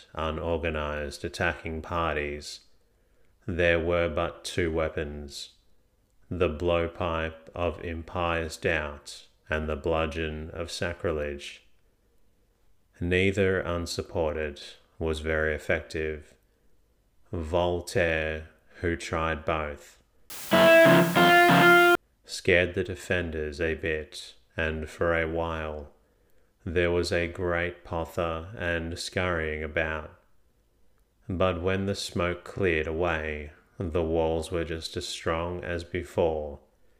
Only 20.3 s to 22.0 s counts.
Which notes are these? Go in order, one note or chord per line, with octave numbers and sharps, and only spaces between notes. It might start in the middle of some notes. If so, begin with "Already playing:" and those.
F#2 E4
C#3 F3
F#2 F4
C#3 F3